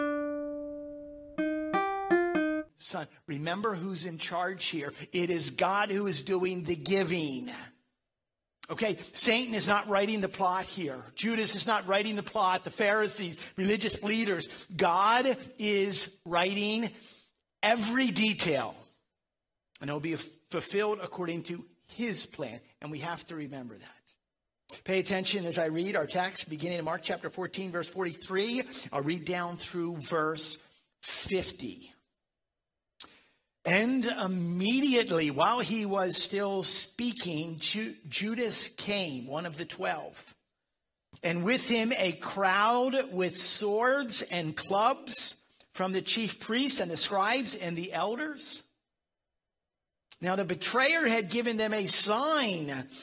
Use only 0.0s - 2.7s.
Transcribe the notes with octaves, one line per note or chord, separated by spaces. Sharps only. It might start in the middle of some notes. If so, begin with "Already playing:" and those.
Already playing: D4
D#4
G4
F4
D#4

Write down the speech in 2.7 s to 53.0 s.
son. Remember who's in charge here. It is God who is doing the giving. Okay, Satan is not writing the plot here. Judas is not writing the plot. The Pharisees, religious leaders. God is writing every detail. And it will be fulfilled according to his plan. And we have to remember that. Pay attention as I read our text beginning in Mark chapter 14, verse 43. I'll read down through verse 50. And immediately, while he was still speaking, Ju- Judas came, one of the twelve, and with him a crowd with swords and clubs from the chief priests and the scribes and the elders. Now the betrayer had given them a sign